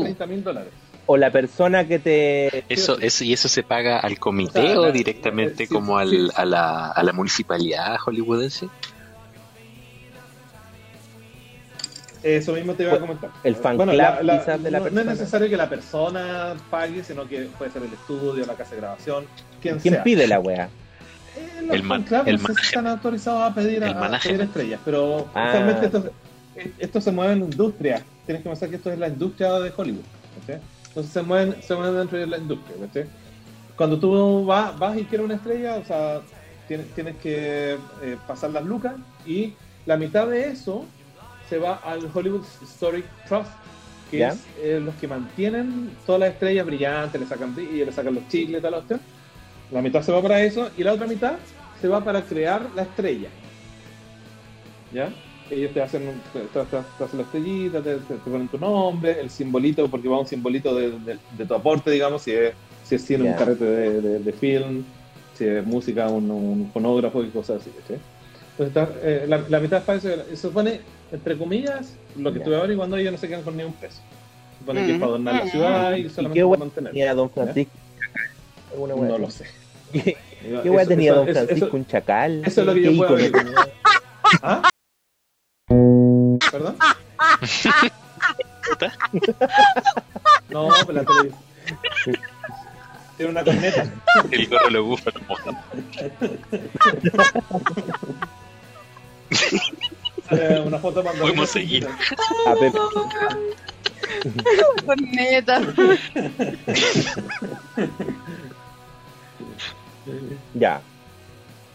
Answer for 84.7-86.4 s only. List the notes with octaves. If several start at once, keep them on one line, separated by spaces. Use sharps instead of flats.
B2